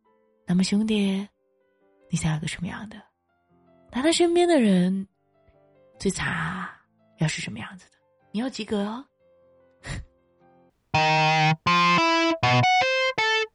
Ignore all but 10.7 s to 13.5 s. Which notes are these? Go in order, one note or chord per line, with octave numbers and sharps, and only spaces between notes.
D#3
F3
E4
B2
F#5
C5
A4